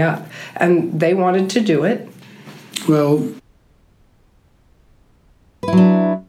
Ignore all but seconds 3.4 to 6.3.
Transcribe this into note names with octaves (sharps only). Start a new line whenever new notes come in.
F#3 D4 E4 B4